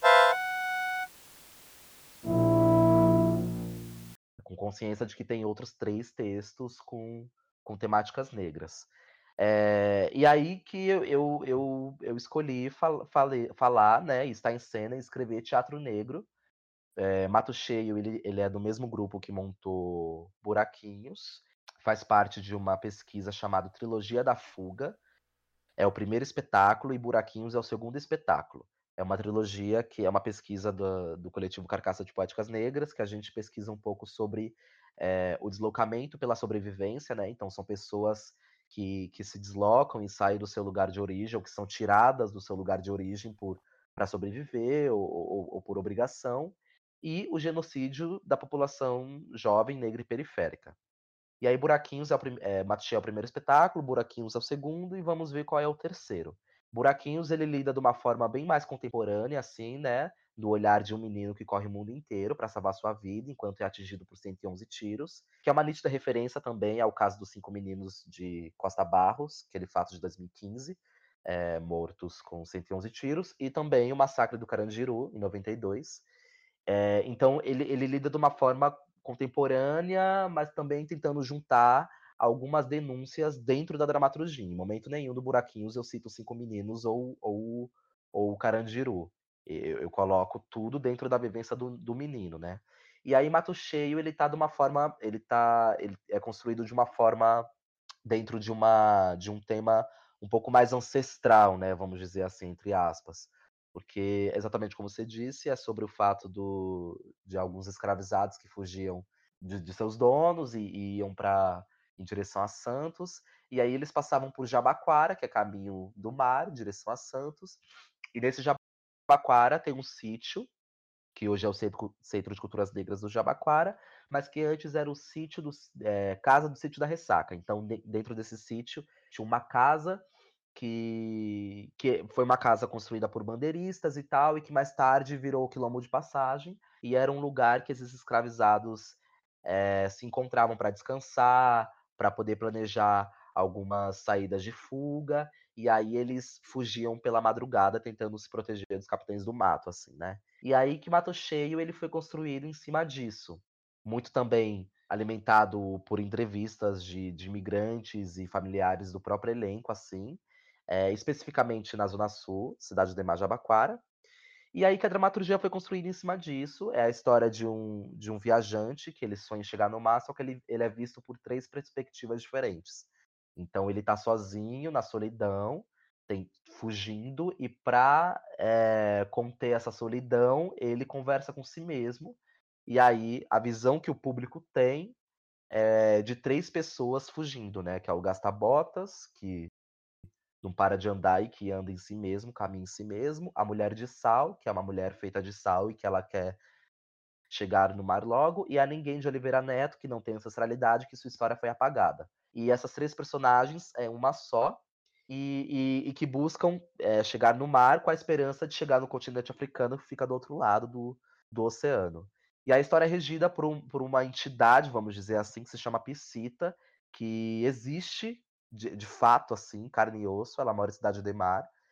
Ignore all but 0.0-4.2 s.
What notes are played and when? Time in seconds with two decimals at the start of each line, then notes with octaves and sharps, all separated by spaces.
0.04 B4 C5 E5 F5 A5
0.31 F#5
2.27 A#1 E4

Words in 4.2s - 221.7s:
Com consciência de que tem outros três textos com, com temáticas negras. É, e aí que eu, eu, eu, eu escolhi fal, falei, falar, né, estar em cena e escrever teatro negro. É, Mato Cheio, ele, ele é do mesmo grupo que montou Buraquinhos, faz parte de uma pesquisa chamada Trilogia da Fuga. É o primeiro espetáculo e Buraquinhos é o segundo espetáculo. É uma trilogia que é uma pesquisa do, do coletivo Carcaça de Poéticas Negras, que a gente pesquisa um pouco sobre é, o deslocamento pela sobrevivência, né? Então são pessoas que, que se deslocam e saem do seu lugar de origem, ou que são tiradas do seu lugar de origem por para sobreviver ou, ou, ou, por obrigação, e o genocídio da população jovem, negra e periférica. E aí Buraquinhos é o, é, é o primeiro espetáculo, Buraquinhos é o segundo, e vamos ver qual é o terceiro. Buraquinhos ele lida de uma forma bem mais contemporânea, assim, né? Do olhar de um menino que corre o mundo inteiro para salvar sua vida, enquanto é atingido por 111 tiros, que é uma nítida referência também ao caso dos cinco meninos de Costa Barros, aquele fato de 2015, é, mortos com 111 tiros, e também o massacre do Carandiru, em 92. É, então, ele, ele lida de uma forma contemporânea, mas também tentando juntar algumas denúncias dentro da dramaturgia. Em momento nenhum do Buraquinhos eu cito Cinco Meninos ou, ou, ou Carandiru. Eu, eu coloco tudo dentro da vivência do, do menino, né? E aí Mato Cheio, ele tá de uma forma, ele tá, ele é construído de uma forma dentro de uma de um tema um pouco mais ancestral, né, vamos dizer assim, entre aspas. Porque exatamente como você disse, é sobre o fato do, de alguns escravizados que fugiam de, de seus donos e, e iam para em direção a Santos, e aí eles passavam por Jabaquara, que é caminho do mar, em direção a Santos, e nesse Jabaquara tem um sítio, que hoje é o Centro, Centro de Culturas Negras do Jabaquara, mas que antes era o sítio do, é, casa do sítio da Ressaca. Então, de, dentro desse sítio tinha uma casa que, que foi uma casa construída por bandeiristas e tal, e que mais tarde virou o quilombo de passagem, e era um lugar que esses escravizados é, se encontravam para descansar, para poder planejar algumas saídas de fuga, e aí eles fugiam pela madrugada tentando se proteger dos capitães do mato, assim, né? E aí que Mato Cheio ele foi construído em cima disso. Muito também alimentado por entrevistas de, de imigrantes e familiares do próprio elenco, assim, é, especificamente na Zona Sul, cidade de Majabaquara, e aí que a dramaturgia foi construída em cima disso. É a história de um, de um viajante que ele sonha em chegar no mar, só que ele, ele é visto por três perspectivas diferentes. Então ele tá sozinho, na solidão, tem, fugindo, e para é, conter essa solidão, ele conversa com si mesmo. E aí a visão que o público tem é de três pessoas fugindo, né? Que é o Gasta-Botas, que não para de andar e que anda em si mesmo, caminha em si mesmo. A mulher de sal, que é uma mulher feita de sal e que ela quer chegar no mar logo. E a Ninguém de Oliveira Neto, que não tem ancestralidade, que sua história foi apagada. E essas três personagens é uma só. E, e, e que buscam é, chegar no mar com a esperança de chegar no continente africano que fica do outro lado do, do oceano. E a história é regida por, um, por uma entidade, vamos dizer assim, que se chama Piscita, que existe de, de fato, assim, carne e osso, ela mora em Cidade de Mar,